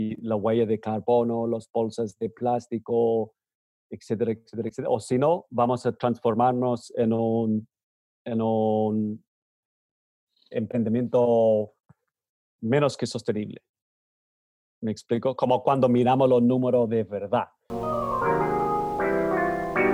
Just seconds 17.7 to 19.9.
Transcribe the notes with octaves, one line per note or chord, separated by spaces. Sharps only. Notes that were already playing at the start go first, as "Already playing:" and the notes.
Already playing: A#2 F#3 A#3
D#5
D5
C#5
C5
C3 D#3 F#3 A#3 A#4
G#4
G#4
E3 G3 C4 E4
F#4
F4
B2 G3 B3 D#4 F#4